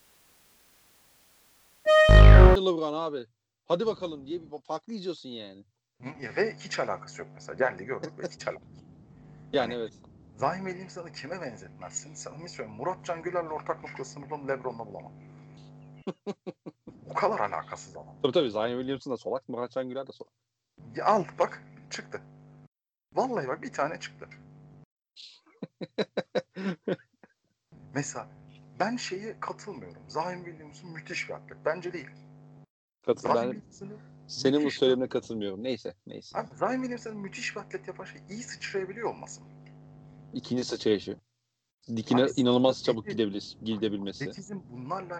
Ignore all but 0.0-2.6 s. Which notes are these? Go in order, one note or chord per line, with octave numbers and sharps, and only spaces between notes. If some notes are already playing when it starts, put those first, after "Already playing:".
D#5
G#1
F#3